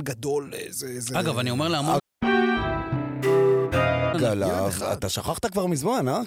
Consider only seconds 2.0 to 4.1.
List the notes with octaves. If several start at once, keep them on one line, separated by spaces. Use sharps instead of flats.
A#3 F#4 G4 G5
G#1 D2 E4
C3 C#4 D4
E3 G4
F2 B2 E3 C#4 C5 D#5 F5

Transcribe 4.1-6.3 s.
אגב, אחד. אתה שכחת כבר מזמן, אה?